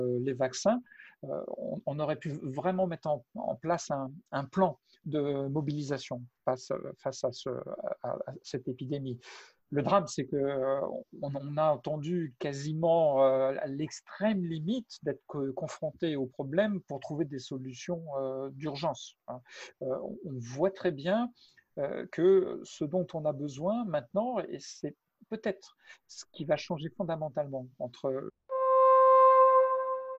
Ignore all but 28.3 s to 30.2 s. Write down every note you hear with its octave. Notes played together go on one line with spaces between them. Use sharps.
C5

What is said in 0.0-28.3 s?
les vaccins, on, on, aurait pu vraiment mettre en, place un, plan de mobilisation face, à, ce, à, cette épidémie. Le drame, c'est que euh, on, a entendu quasiment euh, à l'extrême limite d'être confronté au problème pour trouver des solutions euh, d'urgence. Hein. on voit très bien que ce dont on a besoin maintenant, et c'est peut-être ce qui va changer fondamentalement entre